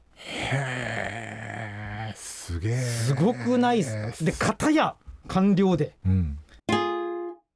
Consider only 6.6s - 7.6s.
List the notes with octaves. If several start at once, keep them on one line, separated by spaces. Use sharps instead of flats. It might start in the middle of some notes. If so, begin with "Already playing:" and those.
F4 G#4